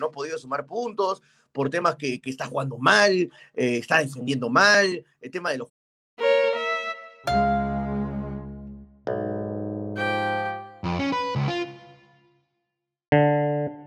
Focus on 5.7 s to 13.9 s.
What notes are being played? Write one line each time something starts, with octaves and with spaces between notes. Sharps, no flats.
A#4 C#5
E5
C#2 G#3 F5
B1 G#2
F3 G4 G5
F2
C#4
B4
C#2
F4
D3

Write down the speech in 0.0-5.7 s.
no ha podido sumar puntos, por temas que, que está jugando mal, eh, está defendiendo mal, el tema de los